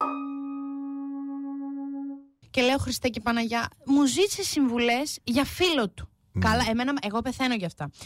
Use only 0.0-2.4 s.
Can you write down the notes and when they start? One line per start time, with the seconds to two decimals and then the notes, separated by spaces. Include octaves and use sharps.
0.01 C#4 D#6